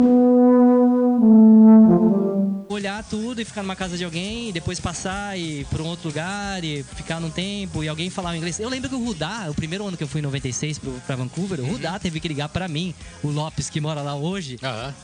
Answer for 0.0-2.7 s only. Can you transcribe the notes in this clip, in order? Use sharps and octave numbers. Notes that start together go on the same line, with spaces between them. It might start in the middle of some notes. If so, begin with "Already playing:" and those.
Already playing: B3
A3
F3
A3
G3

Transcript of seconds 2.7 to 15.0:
Olhar tudo e ficar numa casa de alguém, e depois passar e ir pra um outro lugar e ficar num tempo e alguém falar inglês. Eu lembro que o Rudá, o primeiro ano que eu fui em 96 pro, pra Vancouver, o Rudá teve que ligar pra mim, o Lopes que mora lá hoje, Aham.